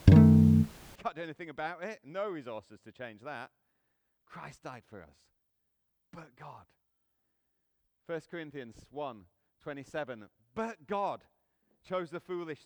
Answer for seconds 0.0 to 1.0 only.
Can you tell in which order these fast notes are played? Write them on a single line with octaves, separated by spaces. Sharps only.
F#2 D#3 A3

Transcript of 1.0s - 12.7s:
can't do anything about it, no resources to change that. Christ died for us. But God. 1 Corinthians 1 27. But God chose the foolish